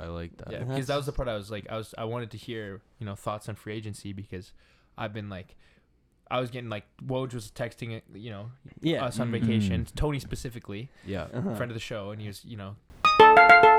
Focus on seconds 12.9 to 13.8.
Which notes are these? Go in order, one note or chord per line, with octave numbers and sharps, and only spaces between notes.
D#6
A4
F5
F5
A4